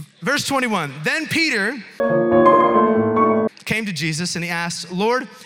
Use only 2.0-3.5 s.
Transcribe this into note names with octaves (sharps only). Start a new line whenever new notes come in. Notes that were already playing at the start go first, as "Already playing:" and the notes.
Already playing: A#3 C#5
F3
D#2 C#5
C6
A#3
C6
A3
A2
A3 C#6